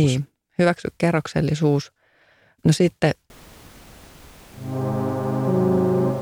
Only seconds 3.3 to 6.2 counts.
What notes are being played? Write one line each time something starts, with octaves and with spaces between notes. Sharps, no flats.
G#2 C3
F#3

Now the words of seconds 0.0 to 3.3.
Niin, hyväksy kerroksellisuus. No sitten